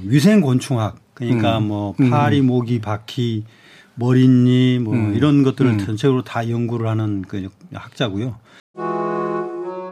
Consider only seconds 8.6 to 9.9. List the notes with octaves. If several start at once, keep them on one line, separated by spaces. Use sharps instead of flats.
E3 G#3 F4 F#4
F#3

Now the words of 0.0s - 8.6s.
위생 곤충학 그러니까 음. 뭐 파리, 음. 모기, 바퀴, 머리니 뭐 음. 이런 것들을 음. 전체적으로 다 연구를 하는 그 학자고요.